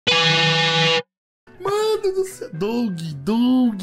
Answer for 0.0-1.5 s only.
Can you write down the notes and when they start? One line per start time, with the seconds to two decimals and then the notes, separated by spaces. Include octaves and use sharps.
0.08 B4 G#5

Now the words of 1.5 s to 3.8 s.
mano do céu. Doug, Doug.